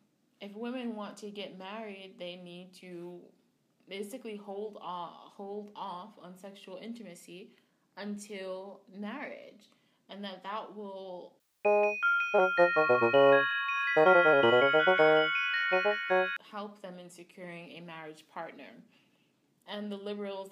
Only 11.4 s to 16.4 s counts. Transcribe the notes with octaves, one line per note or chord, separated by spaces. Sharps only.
G#3 D#7
D#7
F6
D#7
G#3
F#3 F6
F3 A#6
D#3 C#6
B2
C#6
A#2
C#3 F#7
G#6
G#6
D#7
B6
D#3
F#3 F6
F3
D#3 F6
C#3
A#2 F#7
B2
C#3 C#7
D#3
F#6
F#3
D#3 C#7
F#7
D#7
A#6
F#3 D#7
G#3
A#6
F#3 G#6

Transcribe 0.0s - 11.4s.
if women want to get married, they need to basically hold off, hold off on sexual intimacy until marriage, and that that will